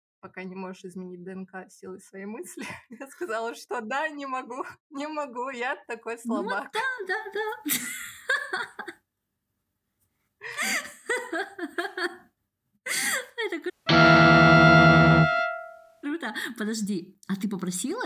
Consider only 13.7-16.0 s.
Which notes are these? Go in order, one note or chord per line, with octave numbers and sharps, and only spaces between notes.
D#2 E3 E5 F5